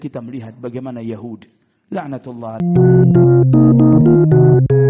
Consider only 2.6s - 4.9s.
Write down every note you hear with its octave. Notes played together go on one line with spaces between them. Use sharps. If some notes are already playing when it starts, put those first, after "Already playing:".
Already playing: F3
C3 F#4
C3 F4
A#3 D#4
D#4
D#3
F4
C3 F#4
C3 G#4